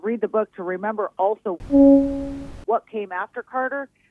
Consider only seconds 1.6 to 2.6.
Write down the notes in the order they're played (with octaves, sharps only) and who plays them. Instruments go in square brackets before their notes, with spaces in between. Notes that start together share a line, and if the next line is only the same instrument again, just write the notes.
[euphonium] C#4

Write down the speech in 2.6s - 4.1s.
what came after Carter.